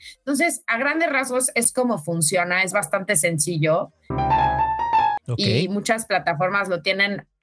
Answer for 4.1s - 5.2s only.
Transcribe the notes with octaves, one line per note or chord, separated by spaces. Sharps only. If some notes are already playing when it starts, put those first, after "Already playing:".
Already playing: C#2 C3 D#3 G3 C4
G5
A5
G#5
A5
A#5
A5
G#5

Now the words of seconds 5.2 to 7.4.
y muchas plataformas lo tienen.